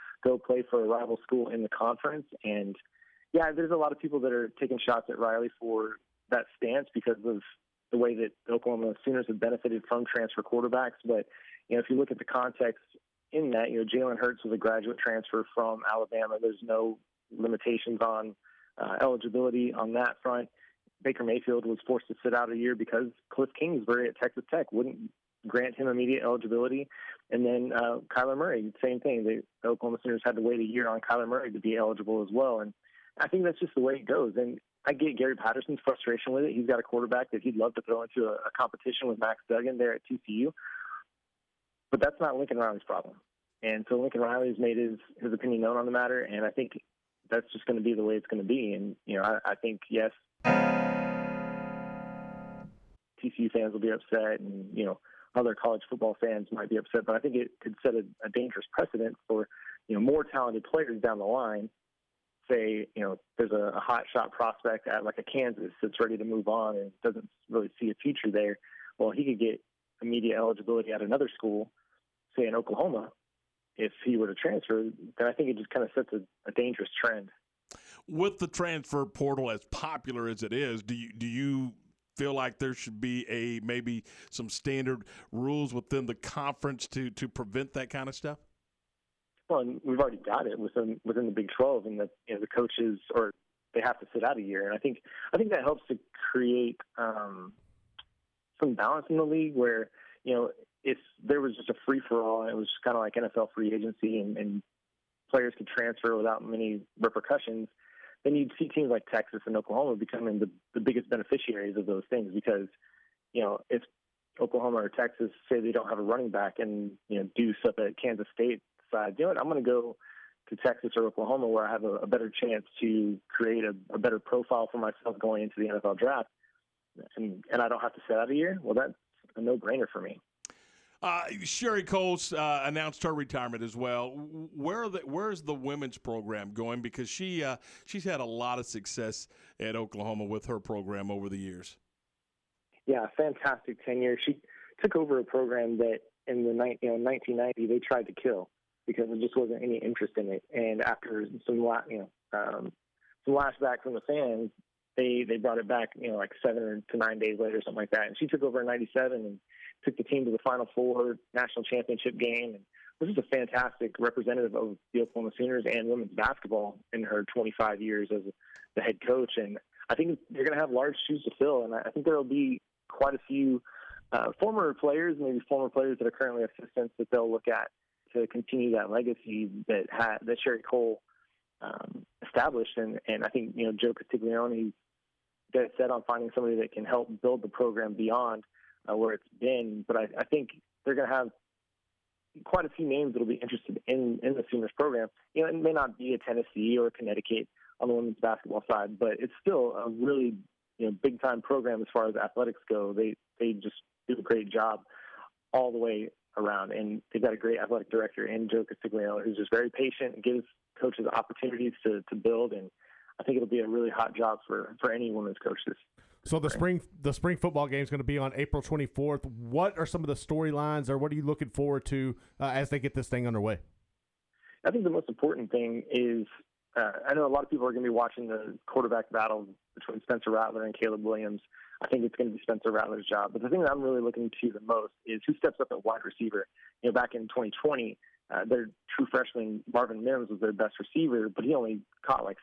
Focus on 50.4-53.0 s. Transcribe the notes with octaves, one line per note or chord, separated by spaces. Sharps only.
C#3 F3 G#3 B3 D#4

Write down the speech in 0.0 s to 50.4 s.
go play for a rival school in the conference." And yeah, there's a lot of people that are taking shots at Riley for that stance because of the way that Oklahoma Sooners have benefited from transfer quarterbacks. But you know, if you look at the context in that, you know, Jalen Hurts was a graduate transfer from Alabama. There's no limitations on uh, eligibility on that front. Baker Mayfield was forced to sit out a year because Cliff Kingsbury at Texas Tech wouldn't grant him immediate eligibility. And then uh, Kyler Murray, same thing. The Oklahoma Sooners had to wait a year on Kyler Murray to be eligible as well. And I think that's just the way it goes. And I get Gary Patterson's frustration with it. He's got a quarterback that he'd love to throw into a, a competition with Max Duggan there at TCU. But that's not Lincoln Riley's problem. And so Lincoln Riley has made his, his opinion known on the matter. And I think that's just going to be the way it's going to be. And you know, I, I think yes,